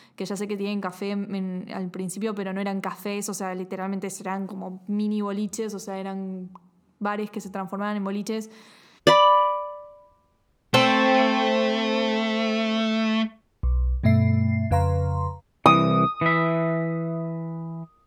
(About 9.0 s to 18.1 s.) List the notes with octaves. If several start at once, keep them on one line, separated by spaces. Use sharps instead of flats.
D5 B5
A3 C4 A4
B1
G2 B2 A3 E5 C7
F2 C#3 B4 F5 A#5 C6
C2 E3 D#6
E3 E5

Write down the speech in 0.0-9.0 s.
que ya sé que tienen café al principio, pero no eran cafés, o sea, literalmente eran como mini boliches, o sea, eran bares que se transformaban en boliches,